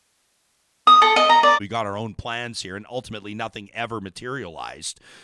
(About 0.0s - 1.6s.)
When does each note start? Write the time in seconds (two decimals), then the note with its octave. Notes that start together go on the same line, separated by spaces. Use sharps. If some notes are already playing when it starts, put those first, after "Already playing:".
0.87 D#6
1.02 A4
1.16 D#5
1.29 A#5
1.43 D5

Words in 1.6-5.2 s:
We got our own plans here, and ultimately nothing ever materialized.